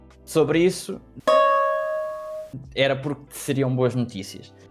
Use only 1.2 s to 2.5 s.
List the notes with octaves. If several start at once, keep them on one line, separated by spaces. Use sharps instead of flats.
C#5 D#5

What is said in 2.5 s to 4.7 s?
era porque seriam boas notícias.